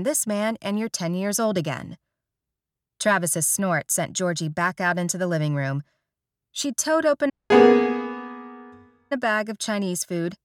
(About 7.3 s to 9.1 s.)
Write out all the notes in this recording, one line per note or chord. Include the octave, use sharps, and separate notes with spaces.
A#3 B3 G#4